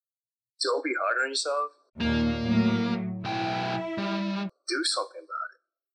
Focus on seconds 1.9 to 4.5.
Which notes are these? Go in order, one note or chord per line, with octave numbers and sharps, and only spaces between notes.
D#2 A#2 A#3
A2 F#3
B1 E4 G5
G3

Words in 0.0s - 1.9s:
don't be hard on yourself.